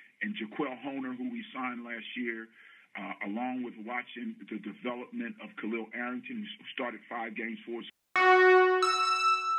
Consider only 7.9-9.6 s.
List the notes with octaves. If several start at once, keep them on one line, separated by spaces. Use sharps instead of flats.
F#4
E6